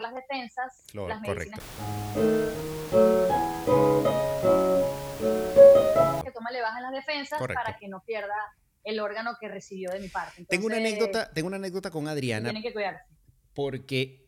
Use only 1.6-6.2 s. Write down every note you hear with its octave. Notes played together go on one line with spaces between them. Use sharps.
G#2
D#3 A3 D#4
D#3
F#3 A3
E2 G#5
C#3 G#3 D#4 B4
C#3 D#5
F#3 C#4 E4
C#3
F#3 A3 D#4
D#2 C#5
D#5
C#3 E3 E5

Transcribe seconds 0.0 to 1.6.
las defensas, las medicinas